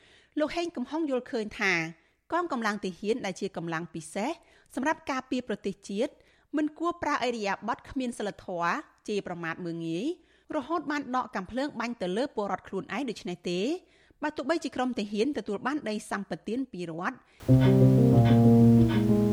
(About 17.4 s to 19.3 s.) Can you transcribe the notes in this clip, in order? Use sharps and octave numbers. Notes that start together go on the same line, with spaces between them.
C3
G3
C3
A#3
A#2
A#3
A#3
A#2
E4
G#3
G#3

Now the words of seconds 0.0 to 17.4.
លោកហេងកំហុងយល់ឃើញថាកងកម្លាំងទាហានដែលជាកម្លាំងពិសេសសម្រាប់ការពារប្រទេសជាតិមិនគួរប្រើអេរិយាប័ត្រគ្មានសិលធម៌ជាប្រមាថមើងងាយរហូតបានដកកាំភ្លើងបាញ់ទៅលើពលរដ្ឋខ្លួនឯងដូច្នេះទេបើទោះបីជាក្រុមទាហានទទួលបានដីសម្បត្តិពីរដ្ឋ